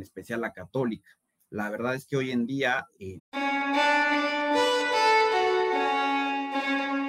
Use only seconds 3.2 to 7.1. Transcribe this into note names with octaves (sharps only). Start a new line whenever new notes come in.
C#4
D4
D4
B4
A4
F#4
C#4
C#4